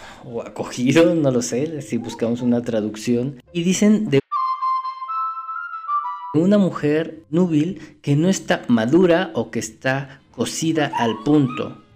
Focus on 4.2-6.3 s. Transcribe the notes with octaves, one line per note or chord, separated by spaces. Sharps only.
D6
C6
C6
C6
E6
E6
F6
E6
D6
B5